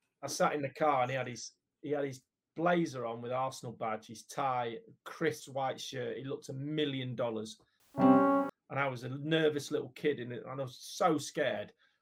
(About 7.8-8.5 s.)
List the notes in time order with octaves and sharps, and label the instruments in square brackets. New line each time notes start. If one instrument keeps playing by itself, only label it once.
[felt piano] C3 G3 C4 [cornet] C#4